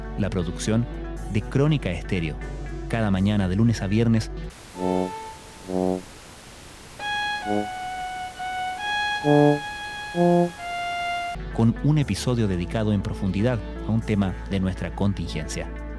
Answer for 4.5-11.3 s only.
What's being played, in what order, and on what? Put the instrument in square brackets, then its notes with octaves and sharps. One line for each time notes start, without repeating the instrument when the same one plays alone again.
[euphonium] F#2 [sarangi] A4
[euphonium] F#2
[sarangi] G#5
[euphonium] G#2 [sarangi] F#5
[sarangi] F#5
G#5
[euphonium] D3 [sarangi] G#5
[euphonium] F3
[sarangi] F5